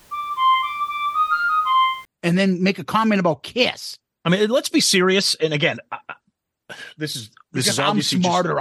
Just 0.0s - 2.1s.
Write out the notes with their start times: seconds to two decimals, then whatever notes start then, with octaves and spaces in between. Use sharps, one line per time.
0.11 D6
0.36 C6
0.62 D6
0.88 D6
1.14 D#6
1.31 F6
1.48 D#6
1.65 C6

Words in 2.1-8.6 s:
and then make a comment about Kiss? I mean, let's be serious. And again, I- this is this Because is I'm obviously just- smarter.